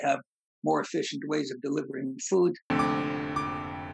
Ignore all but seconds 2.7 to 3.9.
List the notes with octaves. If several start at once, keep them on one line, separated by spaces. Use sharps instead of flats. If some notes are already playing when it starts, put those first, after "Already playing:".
Already playing: F1 F2 D3 A3 C4
D6
D6